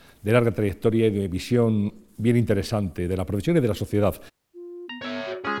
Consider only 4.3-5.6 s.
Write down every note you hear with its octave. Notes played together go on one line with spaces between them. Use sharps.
F4
B3 A#5
B3 C#5 E5
F#4
G#3 C#4 F4 G#4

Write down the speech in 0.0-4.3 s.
de larga trayectoria y de visión bien interesante de la profesión y de la sociedad.